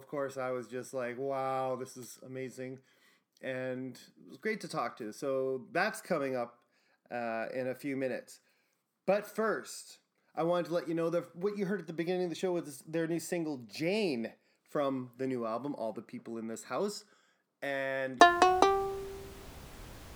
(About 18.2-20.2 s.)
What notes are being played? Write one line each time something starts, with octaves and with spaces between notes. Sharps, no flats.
F4
F#4
G4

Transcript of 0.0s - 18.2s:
of course, I was just like, wow, this is amazing, and it was great to talk to. So that's coming up uh, in a few minutes. But first, I wanted to let you know that what you heard at the beginning of the show was their new single "Jane" from the new album, All the People in This House, and